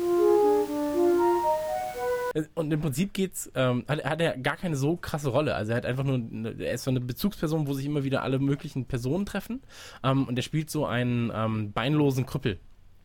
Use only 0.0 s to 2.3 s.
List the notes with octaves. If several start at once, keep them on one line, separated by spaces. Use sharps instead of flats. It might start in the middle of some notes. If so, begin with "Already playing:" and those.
Already playing: F4
G#4
D4
D4
F4
A#5
D#5
F#5
B4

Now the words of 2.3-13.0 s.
und im Prinzip geht's, ähm, hat, hat er gar keine so krasse Rolle. Also er hat einfach nur, eine, er ist so eine Bezugsperson, wo sich immer wieder alle möglichen Personen treffen. Ähm, und er spielt so einen ähm, beinlosen Krüppel.